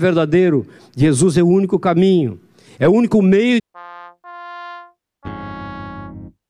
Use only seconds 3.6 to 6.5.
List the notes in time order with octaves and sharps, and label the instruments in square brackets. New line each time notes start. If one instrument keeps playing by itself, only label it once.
[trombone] F3
F4
[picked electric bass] G1 F2 G#2 [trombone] C#4